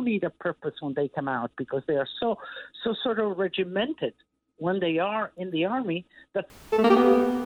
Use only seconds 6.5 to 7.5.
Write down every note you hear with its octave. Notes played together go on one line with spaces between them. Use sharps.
A4
A3
A#3
G4
B3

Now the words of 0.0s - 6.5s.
need a purpose when they come out because they are so, so sort of regimented when they are in the army that